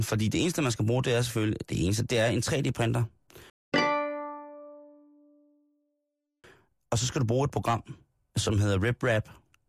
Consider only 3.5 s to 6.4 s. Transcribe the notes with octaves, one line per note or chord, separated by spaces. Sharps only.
D4 B5 D6